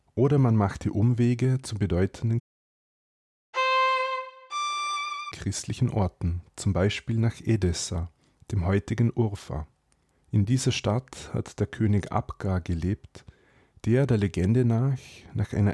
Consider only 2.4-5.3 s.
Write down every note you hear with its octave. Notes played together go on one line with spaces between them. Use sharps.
C5
D6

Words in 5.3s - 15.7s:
christlichen Orten, zum Beispiel nach Edessa, dem heutigen Urfa. In dieser Stadt hat der König Abgar gelebt, der der Legende nach nach einer